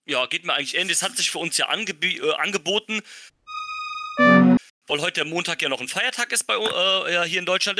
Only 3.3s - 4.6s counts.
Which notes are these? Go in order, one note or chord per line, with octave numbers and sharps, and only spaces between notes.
D#6
C#3 F#3 B3 D5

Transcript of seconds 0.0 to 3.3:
Ja, geht mir eigentlich ähnlich. Es hat sich für uns ja angeb äh, angeboten,